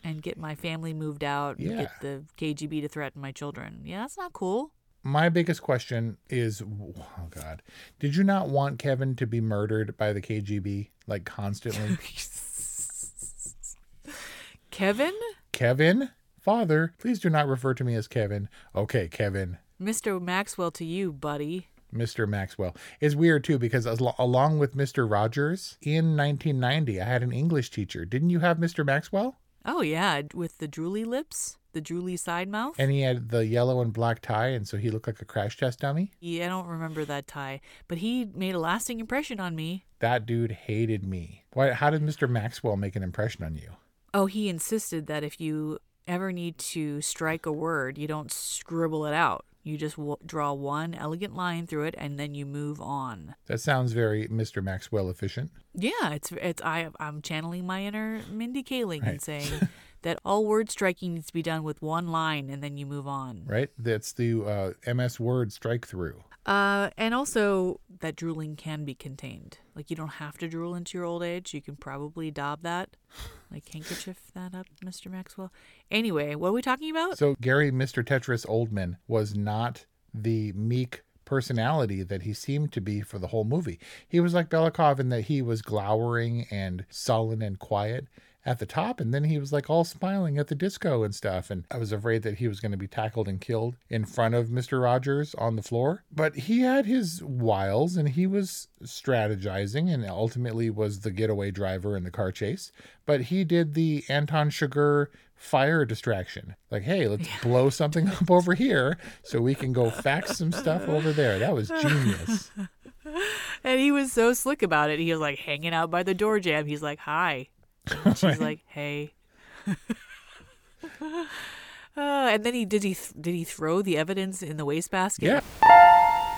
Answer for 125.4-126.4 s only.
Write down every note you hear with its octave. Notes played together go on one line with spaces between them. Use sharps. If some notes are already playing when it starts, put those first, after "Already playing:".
F5 A5 A#5